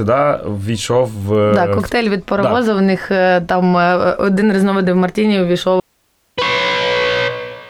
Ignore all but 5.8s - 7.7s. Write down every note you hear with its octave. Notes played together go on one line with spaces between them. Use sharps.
B4 C#5